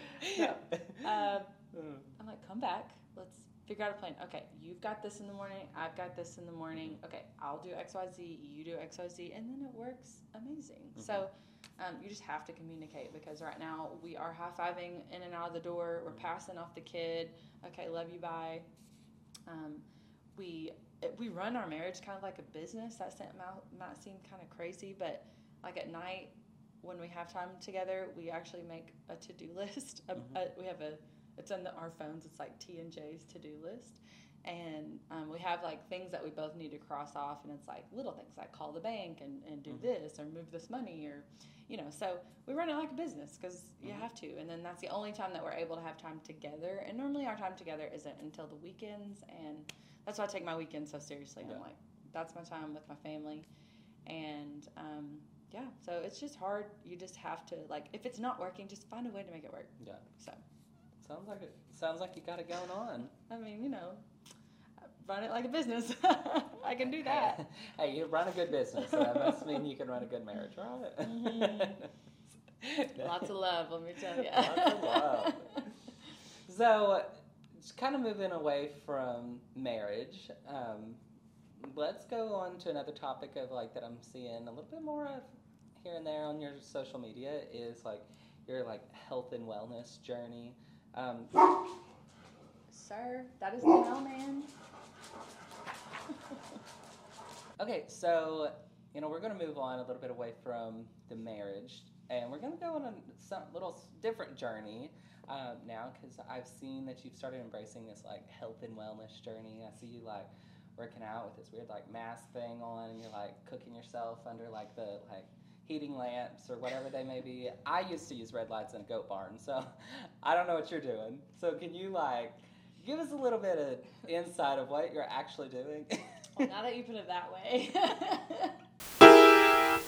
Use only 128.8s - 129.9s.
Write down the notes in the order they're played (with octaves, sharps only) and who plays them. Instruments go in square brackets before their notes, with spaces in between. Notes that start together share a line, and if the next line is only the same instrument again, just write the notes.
[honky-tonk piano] E4 G4 G#4 A#4